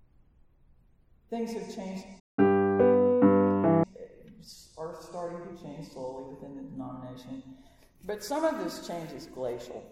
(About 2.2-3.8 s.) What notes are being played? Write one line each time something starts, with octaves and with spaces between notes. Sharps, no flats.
G2 G4
B3
G2
E3